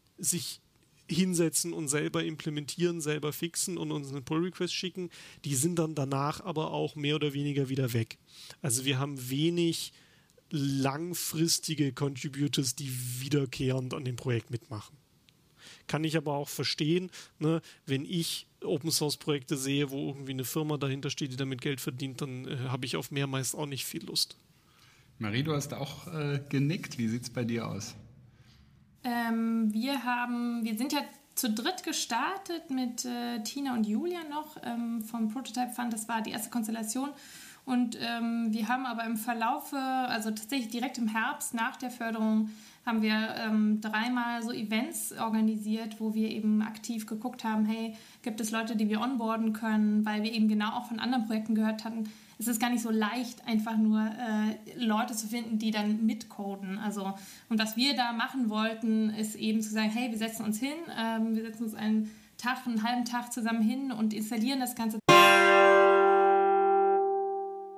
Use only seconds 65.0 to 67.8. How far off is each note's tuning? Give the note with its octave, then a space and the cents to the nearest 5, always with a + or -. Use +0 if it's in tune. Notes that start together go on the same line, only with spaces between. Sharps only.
G3 +0 F4 +0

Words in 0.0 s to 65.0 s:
sich hinsetzen und selber implementieren, selber fixen und uns einen Pull-Request schicken. Die sind dann danach aber auch mehr oder weniger wieder weg. Also wir haben wenig langfristige Contributors, die wiederkehrend an dem Projekt mitmachen. Kann ich aber auch verstehen, ne, wenn ich Open Source Projekte sehe, wo irgendwie eine Firma dahinter steht, die damit Geld verdient, dann äh, habe ich auf mehr meist auch nicht viel Lust. Marie, du hast auch äh, genickt. Wie sieht es bei dir aus? Ähm, wir haben, wir sind ja zu dritt gestartet mit äh, Tina und Julia noch ähm, vom Prototype Fund. Das war die erste Konstellation. Und ähm, wir haben aber im Verlaufe, also tatsächlich direkt im Herbst nach der Förderung, haben wir ähm, dreimal so Events organisiert, wo wir eben aktiv geguckt haben, hey, gibt es Leute, die wir onboarden können, weil wir eben genau auch von anderen Projekten gehört hatten, es ist gar nicht so leicht, einfach nur äh, Leute zu finden, die dann mitcoden. Also, und was wir da machen wollten, ist eben zu sagen, hey, wir setzen uns hin, ähm, wir setzen uns einen Tag, einen halben Tag zusammen hin und installieren das ganze